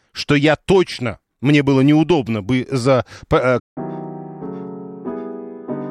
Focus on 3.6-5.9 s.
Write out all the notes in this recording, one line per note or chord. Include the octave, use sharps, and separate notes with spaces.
D#3 F#3 B3 E4 G4
C#3 F#3 A3
G3 B3 E4 G#4
D3 G3 B3 D#4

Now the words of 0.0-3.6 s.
что я точно, мне было неудобно, бы за, э,